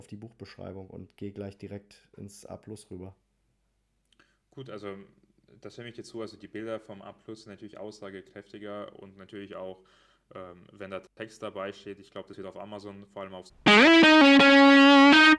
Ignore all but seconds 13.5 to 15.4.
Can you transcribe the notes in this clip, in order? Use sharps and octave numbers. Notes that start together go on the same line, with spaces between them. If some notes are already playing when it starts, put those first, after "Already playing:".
G#3
E4
D#4
C#4
C#4
D#4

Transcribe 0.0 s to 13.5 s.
auf die Buchbeschreibung und gehe gleich direkt ins A Plus rüber. Gut, also das stimme ich dir zu. Also die Bilder vom A Plus sind natürlich aussagekräftiger und natürlich auch ähm, wenn da Text dabei steht, ich glaube, das wird auf Amazon, vor allem auf